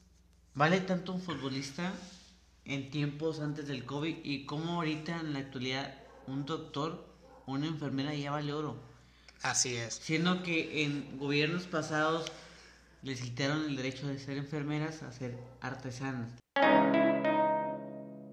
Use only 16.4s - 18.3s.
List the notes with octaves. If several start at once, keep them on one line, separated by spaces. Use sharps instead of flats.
C#4
C#2 C#3 E3 D#4
E4
D#4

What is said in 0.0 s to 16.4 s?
vale tanto un futbolista en tiempos antes del COVID y cómo ahorita en la actualidad un doctor, una enfermera ya vale oro. Así es. Siendo que en gobiernos pasados les quitaron el derecho de ser enfermeras a ser artesanas.